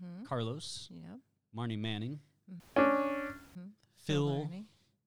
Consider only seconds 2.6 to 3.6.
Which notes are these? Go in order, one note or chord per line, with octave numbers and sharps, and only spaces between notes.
C#4 D4